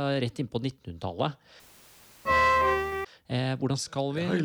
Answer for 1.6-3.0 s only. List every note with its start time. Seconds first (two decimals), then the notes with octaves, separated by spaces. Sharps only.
2.27 D#2 C5 E5
2.65 G4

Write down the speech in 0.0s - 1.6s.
rett inn på 1900-tallet.